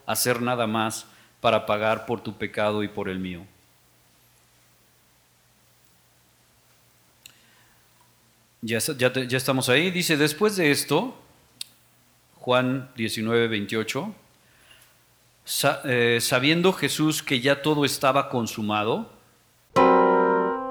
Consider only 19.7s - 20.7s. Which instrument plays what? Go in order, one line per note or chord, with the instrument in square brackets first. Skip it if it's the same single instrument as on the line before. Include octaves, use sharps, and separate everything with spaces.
[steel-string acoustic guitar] F#3 G3 A3 [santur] C4 [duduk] A#4 [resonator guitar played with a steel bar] B4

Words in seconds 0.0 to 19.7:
hacer nada más para pagar por tu pecado y por el mío. Ya, ya, estamos ahí. Dice, después de esto, Juan 19, 28, eh, sabiendo Jesús que ya todo estaba consumado,